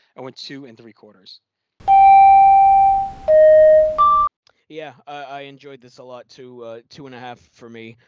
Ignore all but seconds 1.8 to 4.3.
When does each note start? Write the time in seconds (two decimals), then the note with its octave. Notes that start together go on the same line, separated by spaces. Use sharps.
1.88 G5
3.28 D#5
3.98 D6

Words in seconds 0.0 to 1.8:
I went two and three quarters.